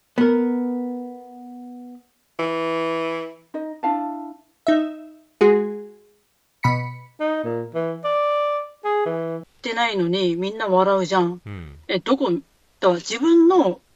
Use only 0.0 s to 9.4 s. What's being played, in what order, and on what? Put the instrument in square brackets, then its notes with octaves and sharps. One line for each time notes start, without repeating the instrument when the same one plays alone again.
[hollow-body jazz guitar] B3 A#4
[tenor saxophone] E3
[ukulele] D#4 D#5
D4 E4 F5 A5
[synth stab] D#4 E5
G#3 F#4 G#4
B2 B5 B6 C#7
[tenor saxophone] D#4
A#2
E3
D5
G#4
E3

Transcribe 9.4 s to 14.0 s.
てないのに、みんな笑うじゃん。うん。え、どこ、だ自分の